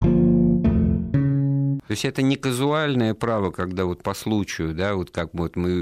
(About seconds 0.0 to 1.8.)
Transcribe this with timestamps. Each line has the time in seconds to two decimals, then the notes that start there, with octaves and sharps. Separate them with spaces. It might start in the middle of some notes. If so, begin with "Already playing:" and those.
0.02 G1 F3 A#3
0.64 D#1 C2 F2 A3
1.14 C#3